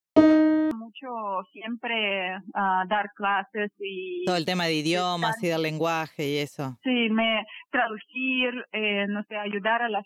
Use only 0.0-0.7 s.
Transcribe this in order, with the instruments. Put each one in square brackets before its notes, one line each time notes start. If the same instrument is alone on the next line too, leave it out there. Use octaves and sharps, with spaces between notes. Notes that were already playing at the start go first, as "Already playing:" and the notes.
[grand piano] D#4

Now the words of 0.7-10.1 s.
mucho siempre ah, dar clases y... Todo el tema de idiomas y del lenguaje y eso. Sí, me traducir, eh, no sé, ayudar a la